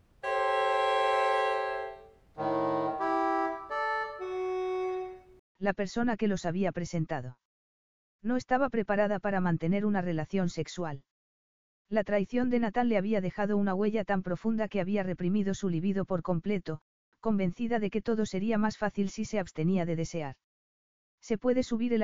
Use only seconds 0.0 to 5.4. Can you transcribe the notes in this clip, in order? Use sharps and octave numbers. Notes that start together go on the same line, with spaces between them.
G4 A4 C5 C#5 E5
A2 D#3
E4 G4
A4 D5
F#4